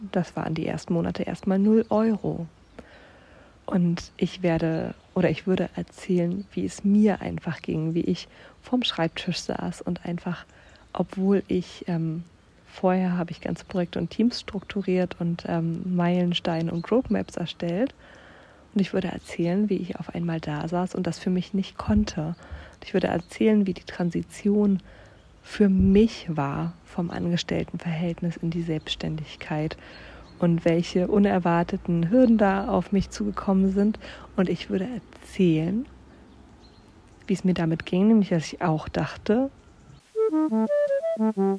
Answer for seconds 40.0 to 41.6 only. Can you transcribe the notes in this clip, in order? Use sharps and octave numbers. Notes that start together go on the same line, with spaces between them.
A4
D#4
A3
D5
C#5
E5
A3
G3